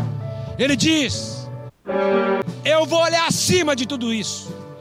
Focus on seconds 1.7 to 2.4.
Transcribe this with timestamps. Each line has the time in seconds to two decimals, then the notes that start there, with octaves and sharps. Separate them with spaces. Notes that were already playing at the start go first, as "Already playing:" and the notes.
1.89 G3 C#4
2.12 A#3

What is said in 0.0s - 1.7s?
ele diz: